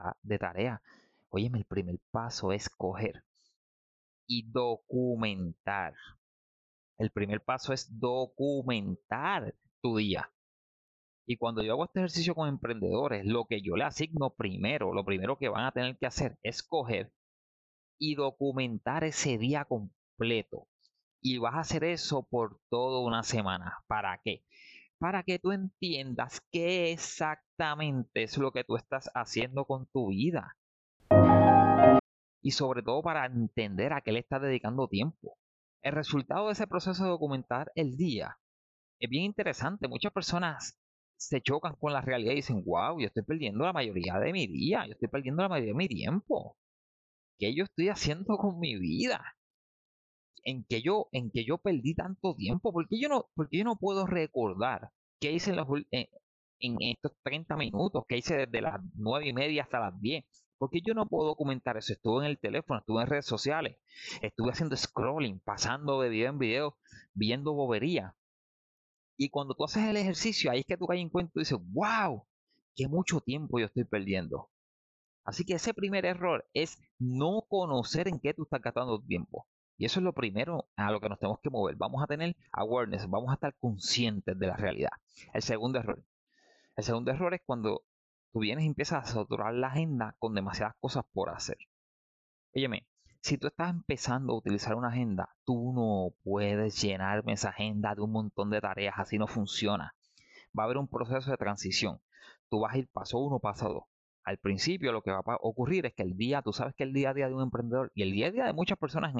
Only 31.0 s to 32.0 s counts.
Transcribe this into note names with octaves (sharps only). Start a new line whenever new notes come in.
G#1 G#2 F3 D#5
G#5
G5
F5
C3 D#5